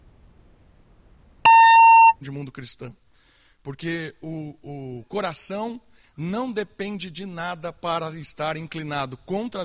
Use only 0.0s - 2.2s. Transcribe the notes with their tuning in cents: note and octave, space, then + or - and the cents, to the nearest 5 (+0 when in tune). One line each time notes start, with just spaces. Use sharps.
A#5 -40